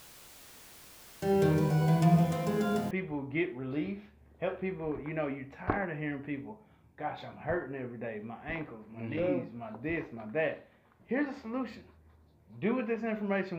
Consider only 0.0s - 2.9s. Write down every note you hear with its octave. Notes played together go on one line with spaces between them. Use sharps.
G3
D#3
B4
F#5
E3
F3
C4
C4
G#3
F5
B2